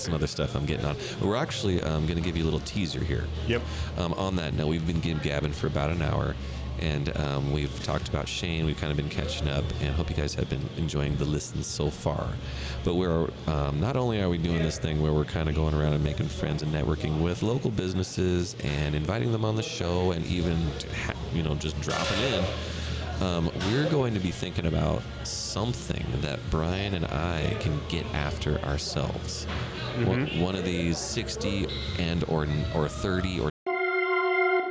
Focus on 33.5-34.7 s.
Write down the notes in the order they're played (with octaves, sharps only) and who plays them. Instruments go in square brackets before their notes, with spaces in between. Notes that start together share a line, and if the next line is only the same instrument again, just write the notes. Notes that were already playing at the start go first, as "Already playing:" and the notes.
[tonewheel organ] F#4 F5 C6